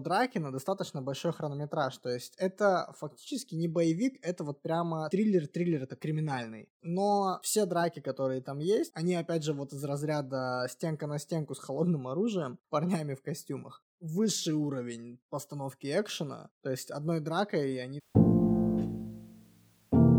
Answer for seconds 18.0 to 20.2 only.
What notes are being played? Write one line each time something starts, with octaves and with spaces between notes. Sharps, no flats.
A#1 A2 F3
F2 C3 E3 A#3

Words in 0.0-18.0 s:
драки на достаточно большой хронометраж, то есть это фактически не боевик, это вот прямо триллер, триллер это криминальный. Но все драки, которые там есть, они опять же вот из разряда стенка на стенку с холодным оружием, парнями в костюмах высший уровень постановки экшена. То есть одной дракой они